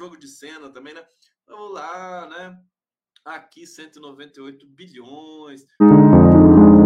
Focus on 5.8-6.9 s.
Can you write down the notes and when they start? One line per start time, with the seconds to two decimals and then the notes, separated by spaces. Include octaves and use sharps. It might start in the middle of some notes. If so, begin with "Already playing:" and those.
Already playing: G#3 D#4
5.91 D3
6.13 F2
6.35 D#4
6.57 G#3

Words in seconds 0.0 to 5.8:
jogo de cena também, né? Vamos lá, né? Aqui 198 bilhões,